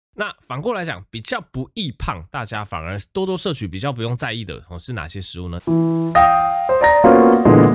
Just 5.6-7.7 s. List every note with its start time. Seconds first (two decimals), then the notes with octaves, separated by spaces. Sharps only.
5.67 E3
6.15 F5 G5 D#6 A#6
6.69 C5
6.81 D5 A#5 A#6
7.04 A#3 B3 C#4 F4 F#4 C5
7.45 A#2 D3 E3 G#3 B3